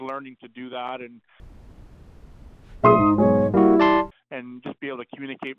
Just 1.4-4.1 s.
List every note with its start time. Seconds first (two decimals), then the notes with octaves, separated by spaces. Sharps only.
2.84 B1 A#2 A3 G#4 E5 C6 D#6
2.98 G#2 D#4
3.18 B2 F#3 G#3 C#5
3.54 G3 A#3 E4 F#4
3.80 D5 A5 C6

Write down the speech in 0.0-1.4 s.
learning to do that and